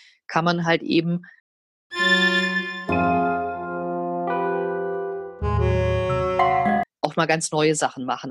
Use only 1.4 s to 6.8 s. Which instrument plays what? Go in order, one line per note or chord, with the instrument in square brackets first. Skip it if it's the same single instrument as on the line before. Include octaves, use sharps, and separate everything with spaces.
[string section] F#3 A6 [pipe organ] F4
[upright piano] F2 D#7 [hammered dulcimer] F4 [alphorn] G#4
[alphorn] F3
[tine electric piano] G4 B4
[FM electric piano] D#2 A2 [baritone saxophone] G#3
[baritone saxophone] F#3
[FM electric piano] C3 E6
[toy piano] F5 F#5 C6
[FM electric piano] G#3 G#6 [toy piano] D#5 F5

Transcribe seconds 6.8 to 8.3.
auch mal ganz neue Sachen machen.